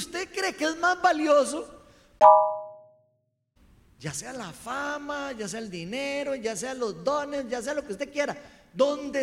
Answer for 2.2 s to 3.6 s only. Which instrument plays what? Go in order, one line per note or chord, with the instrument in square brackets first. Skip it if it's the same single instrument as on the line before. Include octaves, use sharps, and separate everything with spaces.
[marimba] D#5 G#5 A#5 B5 D6